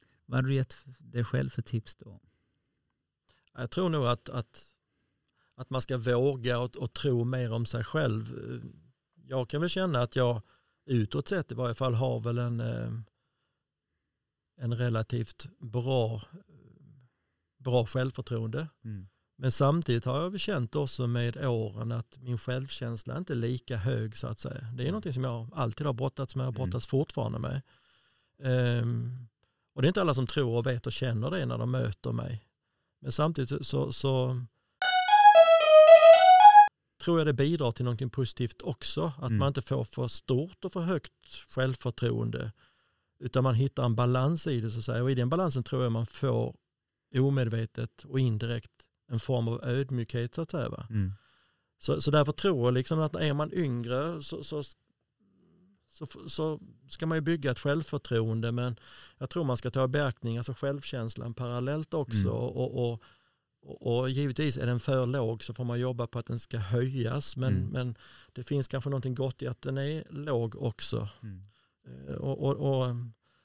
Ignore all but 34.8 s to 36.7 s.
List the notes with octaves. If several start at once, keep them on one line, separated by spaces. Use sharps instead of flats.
F#5
G#5
E5
D#5
E5
D#5
E5
F#5
G#5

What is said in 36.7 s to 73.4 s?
tror jag det bidrar till någonting positivt också. Att Mm. man inte får för stort och för högt självförtroende. Utan man hittar en balans i det så att säga. Och i den balansen tror jag man får omedvetet och indirekt en form av ödmjukhet så att säga. Mm. Så, så därför tror jag liksom att är man yngre så, så, så, så ska man ju bygga ett självförtroende men jag tror man ska ta i beaktning alltså självkänslan parallellt också Mm. och, och, och, givetvis är den för låg så får man jobba på att den ska höjas men, Mm. men det finns kanske någonting gott i att den är låg också. Mm. Eh, Och, och, och,